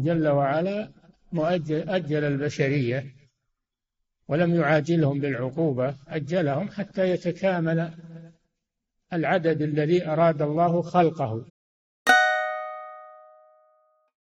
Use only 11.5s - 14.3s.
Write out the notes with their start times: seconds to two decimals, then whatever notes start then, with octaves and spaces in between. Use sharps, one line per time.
12.07 D#5 F#5